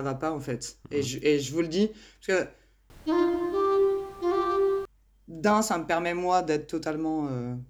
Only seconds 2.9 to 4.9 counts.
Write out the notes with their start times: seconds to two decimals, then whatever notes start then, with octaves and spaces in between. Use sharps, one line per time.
3.06 D#4
3.12 F4
3.51 G4
4.21 F4
4.31 G4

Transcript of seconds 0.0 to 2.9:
va pas en fait. Et, mmh. je, et je vous le dis, parce que